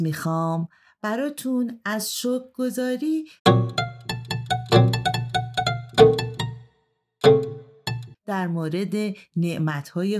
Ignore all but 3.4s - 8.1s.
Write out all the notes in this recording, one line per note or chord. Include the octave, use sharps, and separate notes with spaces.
A#2 F#3 C4 C#5
F5
A5
A5
F#5
A#2 F#3 C4 A5
A5
F#5
A5
F#5
F#5
F5
D#3 A3 C4 F#5
A5
A#5
C#3 A3 C4
A5